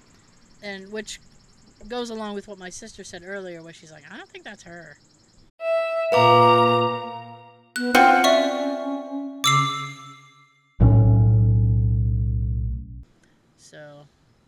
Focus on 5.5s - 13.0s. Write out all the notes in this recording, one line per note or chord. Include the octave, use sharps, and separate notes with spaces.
E5
A#2 B4 F5 A#5 D6
B3 F#6
C4 C#4 F4 F#4 C#7
D5 E5 C#6
C#3 D6 E6 C7
B1 A2 F#3 C#4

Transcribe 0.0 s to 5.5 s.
And which goes along with what my sister said earlier, where she's like, I don't think that's her.